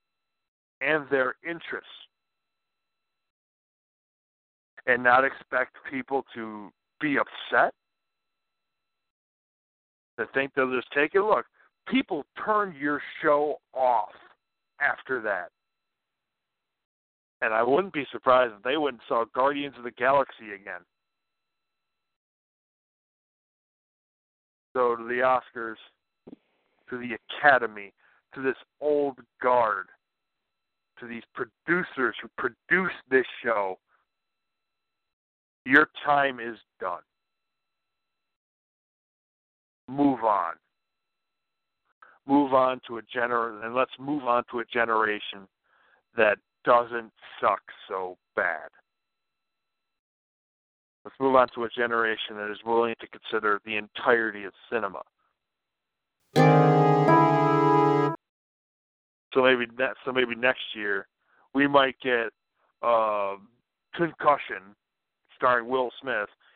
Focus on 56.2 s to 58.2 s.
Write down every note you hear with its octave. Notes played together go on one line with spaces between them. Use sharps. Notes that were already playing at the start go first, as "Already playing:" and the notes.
D3 D#3 C4 G#4 D5
E4